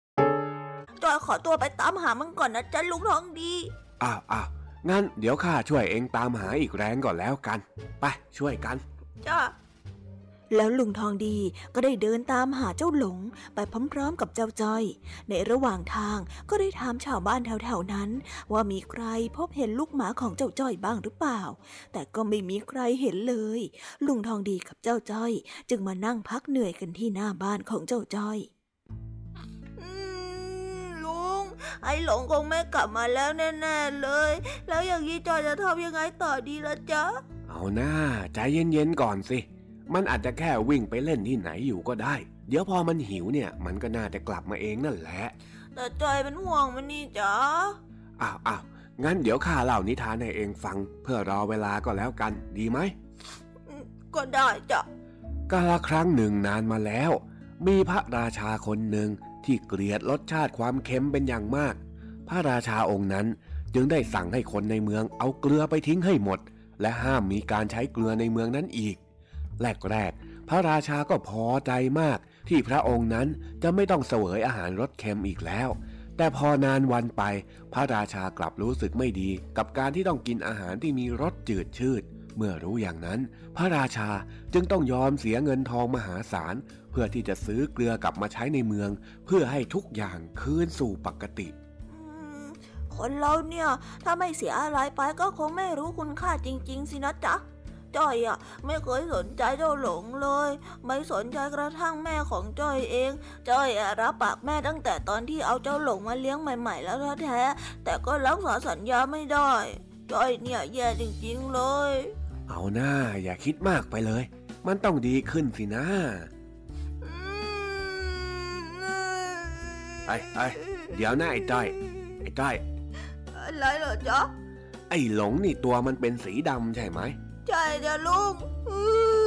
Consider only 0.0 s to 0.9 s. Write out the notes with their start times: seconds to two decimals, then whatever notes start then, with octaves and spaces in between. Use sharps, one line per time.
0.17 D3 G#4 A4 C#5